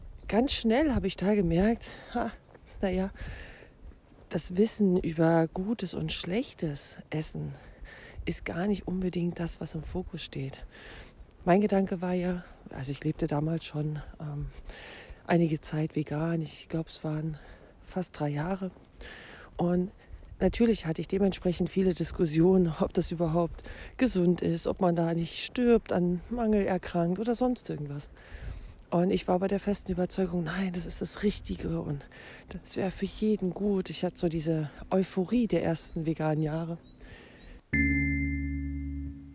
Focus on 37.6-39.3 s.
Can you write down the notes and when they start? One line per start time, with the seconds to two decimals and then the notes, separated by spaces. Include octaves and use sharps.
37.73 D2 C#4 A6 C7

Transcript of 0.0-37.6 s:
ganz schnell habe ich da gemerkt, ha, naja, das Wissen über gutes und schlechtes Essen ist gar nicht unbedingt das, was im Fokus steht. Mein Gedanke war ja, also ich lebte damals schon ähm, einige Zeit vegan, ich glaube es waren fast drei Jahre. Und natürlich hatte ich dementsprechend viele Diskussionen, ob das überhaupt gesund ist, ob man da nicht stirbt, an Mangel erkrankt oder sonst irgendwas. Und ich war bei der festen Überzeugung, nein, das ist das Richtige und das wäre für jeden gut. Ich hatte so diese Euphorie der ersten veganen Jahre.